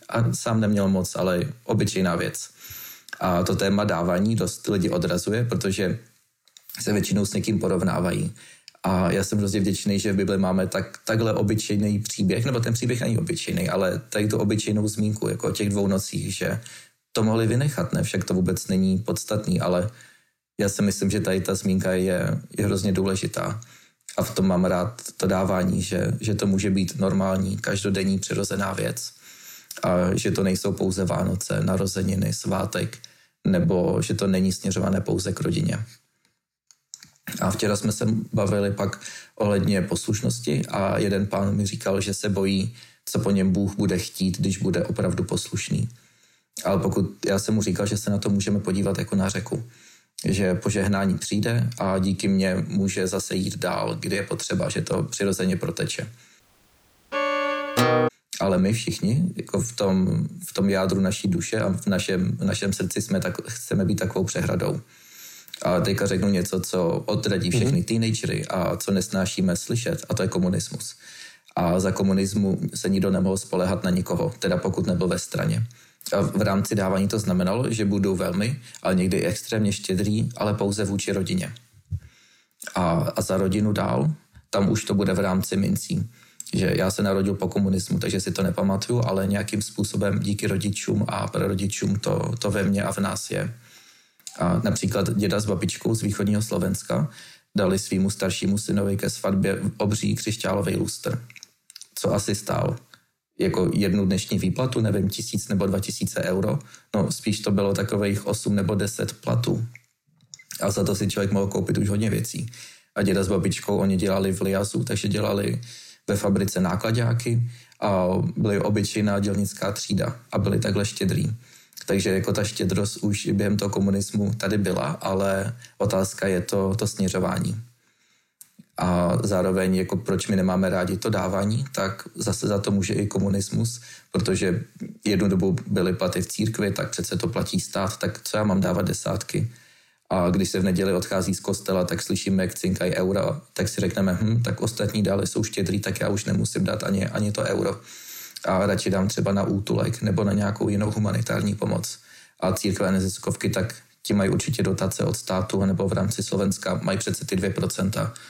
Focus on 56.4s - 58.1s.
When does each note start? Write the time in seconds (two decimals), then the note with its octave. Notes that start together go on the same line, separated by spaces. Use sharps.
57.12 D4 C#5
57.77 B2 D#3